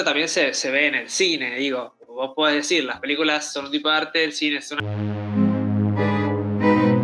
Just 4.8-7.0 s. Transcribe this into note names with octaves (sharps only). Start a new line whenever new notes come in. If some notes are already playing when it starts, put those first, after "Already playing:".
Already playing: G#2
F3 G#3 C4
G#2
G#2 D3 G#3 D4 G#4 B4
B2 G#3 C4 D#4 B4